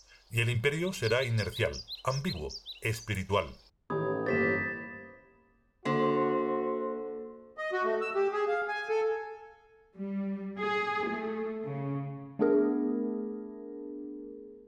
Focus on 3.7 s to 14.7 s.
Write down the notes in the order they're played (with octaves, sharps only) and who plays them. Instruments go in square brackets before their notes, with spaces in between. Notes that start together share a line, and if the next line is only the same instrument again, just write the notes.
[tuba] A1 [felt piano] D#3 C#4 G4 [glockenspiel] B5 D#6 G#6
[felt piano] G1 A#3 C5 [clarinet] G4 [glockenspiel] A6 B6 E7
[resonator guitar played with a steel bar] D3 [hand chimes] A#3 [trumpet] F#4 [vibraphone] C5 C6
[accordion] D#5
F#4
A3
E6
G4
G#4
F5
G#5
A4
[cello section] G3
G#4
A3
C#3
[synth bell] A3 B3 D4 G#4 A#4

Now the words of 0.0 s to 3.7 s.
Y el imperio será inercial, ambiguo, espiritual